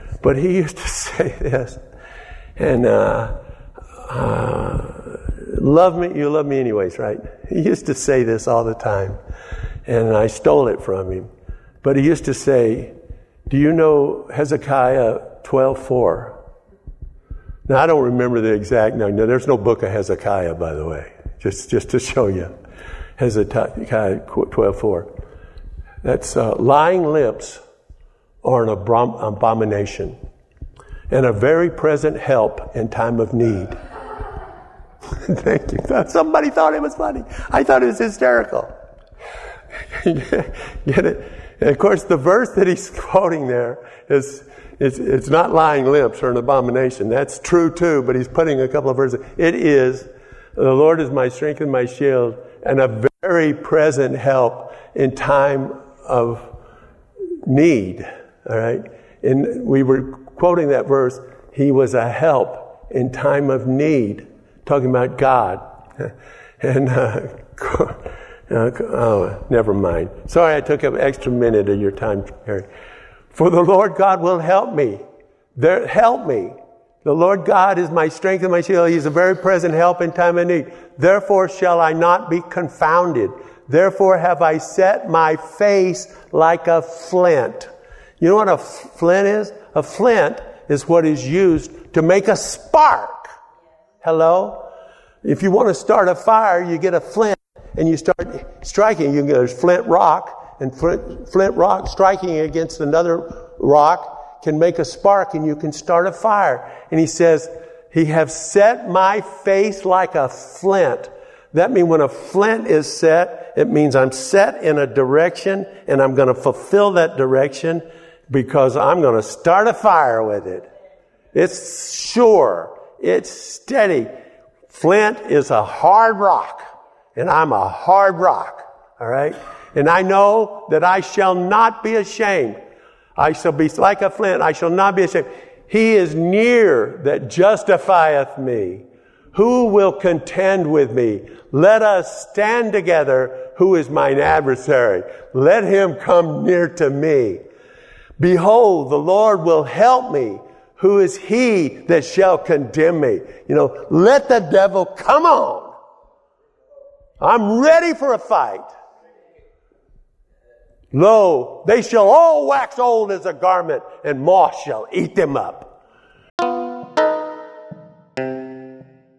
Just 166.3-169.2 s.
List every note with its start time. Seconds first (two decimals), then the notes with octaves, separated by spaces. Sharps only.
166.39 B3 F4
166.97 D#4 A4 B4 D#5
168.17 C3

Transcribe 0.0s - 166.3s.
But he used to say this, and, uh, uh, love me, you love me anyways, right? He used to say this all the time, and I stole it from him. But he used to say, do you know Hezekiah 12:4? Now I don't remember the exact no, there's no book of Hezekiah, by the way, just just to show you. Hezekiah 12:4. That's uh, lying lips are an abomination and a very present help in time of need. Thank you. Somebody thought it was funny. I thought it was hysterical. Get it? And of course, the verse that he's quoting there is it's, it's not lying lips or an abomination. That's true too, but he's putting a couple of verses. It is, the Lord is my strength and my shield, and a very present help in time of need. All right? And we were quoting that verse. He was a help in time of need, talking about God. And, uh, uh, oh, never mind. Sorry, I took an extra minute of your time, Harry. For the Lord God will help me. There, help me. The Lord God is my strength and my shield. He's a very present help in time of need. Therefore shall I not be confounded. Therefore have I set my face like a flint. You know what a flint is? A flint is what is used to make a spark. Hello? If you want to start a fire, you get a flint and you start striking, you get a flint rock, and flint, flint rock striking against another rock can make a spark and you can start a fire. And he says, He have set my face like a flint. That means when a flint is set, it means I'm set in a direction and I'm going to fulfill that direction because I'm going to start a fire with it. It's sure. It's steady. Flint is a hard rock and I'm a hard rock. All right. And I know that I shall not be ashamed. I shall be like a flint. I shall not be ashamed. He is near that justifieth me. Who will contend with me? Let us stand together. Who is mine adversary? Let him come near to me. Behold, the Lord will help me. Who is he that shall condemn me? You know, let the devil come on. I'm ready for a fight. Lo, they shall all wax old as a garment, and moth shall eat them up.